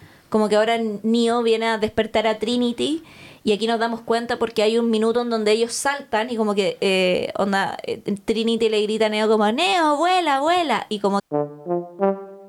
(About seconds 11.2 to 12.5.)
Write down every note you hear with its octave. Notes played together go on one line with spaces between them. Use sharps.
D3
F3
G3